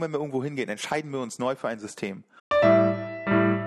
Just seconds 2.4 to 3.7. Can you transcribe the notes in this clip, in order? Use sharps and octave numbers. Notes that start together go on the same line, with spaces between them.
D5
A2 G3 E5
A2 G3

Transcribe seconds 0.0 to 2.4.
wenn wir irgendwo hingehen, entscheiden wir uns neu für ein System.